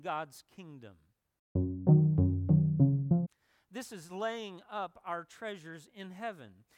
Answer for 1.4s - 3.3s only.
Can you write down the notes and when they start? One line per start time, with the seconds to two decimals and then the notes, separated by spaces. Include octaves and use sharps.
1.55 F#2
1.87 D#3 F#3
2.18 F#2
2.49 D#3 F#3
2.80 C#3
3.11 F3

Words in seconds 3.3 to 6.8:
This is laying up our treasures in heaven.